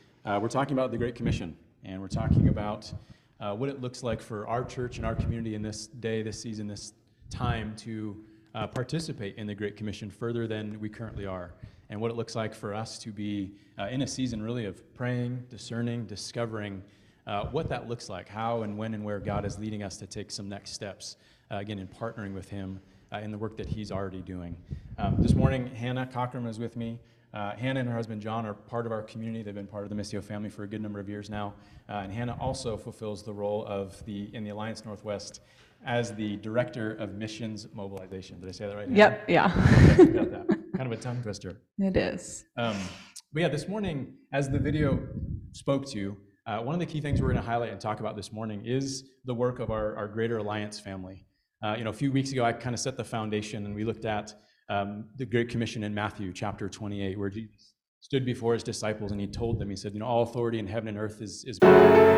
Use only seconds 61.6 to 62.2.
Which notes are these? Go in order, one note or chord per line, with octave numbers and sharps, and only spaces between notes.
F#2 C#3 F#3 A3 F#4
G#4
A4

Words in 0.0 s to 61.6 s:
uh, we're talking about the Great Commission, and we're talking about uh, what it looks like for our church and our community in this day, this season, this time to uh, participate in the Great Commission further than we currently are, and what it looks like for us to be uh, in a season really of praying, discerning, discovering uh, what that looks like, how and when and where God is leading us to take some next steps, uh, again, in partnering with Him uh, in the work that He's already doing. Um, this morning, Hannah Cochran is with me. Uh, Hannah and her husband John are part of our community. They've been part of the Missio family for a good number of years now. Uh, and Hannah also fulfills the role of the in the Alliance Northwest as the director of missions mobilization. Did I say that right? Hannah? Yep, yeah. That. Kind of a tongue twister. It is. Um, but yeah, this morning, as the video spoke to, uh, one of the key things we're going to highlight and talk about this morning is the work of our, our Greater Alliance family. Uh, you know, a few weeks ago, I kind of set the foundation and we looked at um, the Great Commission in Matthew chapter 28, where Jesus stood before his disciples and he told them, he said, You know, all authority in heaven and earth is, is